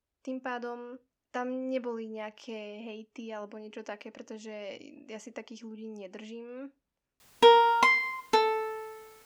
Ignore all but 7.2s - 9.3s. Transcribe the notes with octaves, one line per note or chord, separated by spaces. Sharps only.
A#4
C6
A4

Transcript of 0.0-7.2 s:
Tým pádom tam neboli nejaké hejty alebo niečo také, pretože ja si takých ľudí nedržím